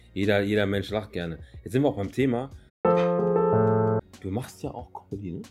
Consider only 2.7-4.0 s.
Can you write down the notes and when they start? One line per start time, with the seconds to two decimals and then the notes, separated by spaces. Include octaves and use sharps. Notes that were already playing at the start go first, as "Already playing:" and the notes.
2.85 F3 A4
3.19 F3 G#4
3.36 A4
3.52 A2